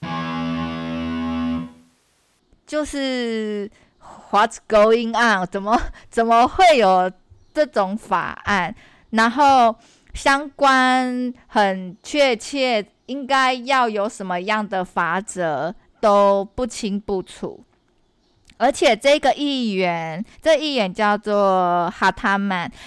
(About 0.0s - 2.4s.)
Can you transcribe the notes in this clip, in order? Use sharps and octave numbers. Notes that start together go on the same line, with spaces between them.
E2 E3